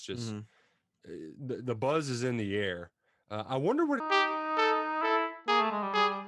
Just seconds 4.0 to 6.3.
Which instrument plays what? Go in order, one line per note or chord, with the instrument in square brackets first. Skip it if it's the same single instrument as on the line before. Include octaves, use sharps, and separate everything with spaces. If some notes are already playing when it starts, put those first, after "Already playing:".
Already playing: [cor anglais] D#4
[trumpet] G4
A4
[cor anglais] E4 [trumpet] A4
[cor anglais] A#3 [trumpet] G#4
[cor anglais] A3
G#3
G3
[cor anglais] G3 [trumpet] G#4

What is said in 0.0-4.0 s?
just Mhm. uh, the, the buzz is in the air. Uh, I wonder what